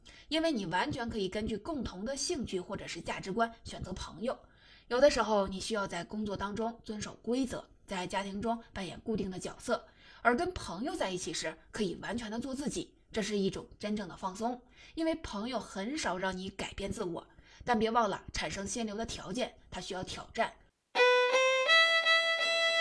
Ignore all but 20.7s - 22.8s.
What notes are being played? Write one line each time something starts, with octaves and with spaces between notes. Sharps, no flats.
B4
C5
E5
E5
E5